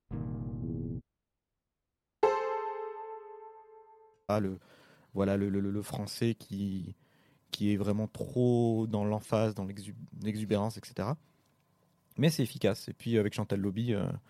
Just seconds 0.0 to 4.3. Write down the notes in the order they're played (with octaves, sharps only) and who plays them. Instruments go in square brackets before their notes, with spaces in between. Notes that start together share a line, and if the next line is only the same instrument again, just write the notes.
[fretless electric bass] G1 D#3 [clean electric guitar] C2 A#2
[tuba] E2
[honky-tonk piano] G#4 A4 C5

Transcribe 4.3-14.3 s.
Le, voilà le, français qui, qui est vraiment trop dans l'emphase, dans l'exubérance, etc. Mais c'est efficace. Et puis avec Chantal Lobby, euh,